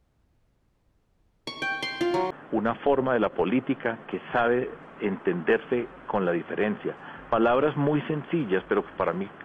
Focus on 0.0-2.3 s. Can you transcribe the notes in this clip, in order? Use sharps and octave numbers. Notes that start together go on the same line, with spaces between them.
C#6
G5
C6
F4
F#3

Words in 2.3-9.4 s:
una forma de la política que sabe entenderse con la diferencia. Palabras muy sencillas, pero que para mí